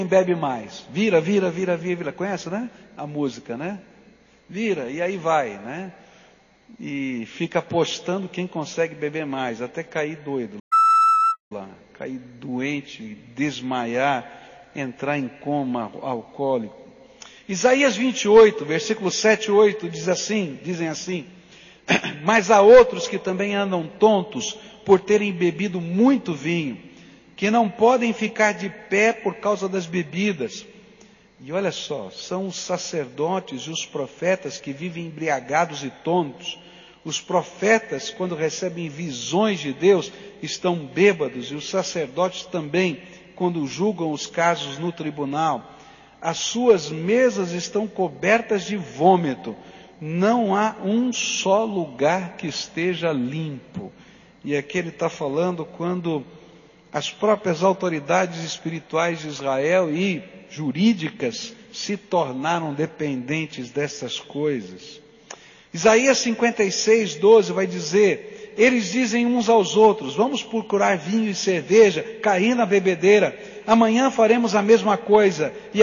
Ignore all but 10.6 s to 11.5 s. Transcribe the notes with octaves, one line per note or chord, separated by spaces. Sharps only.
E6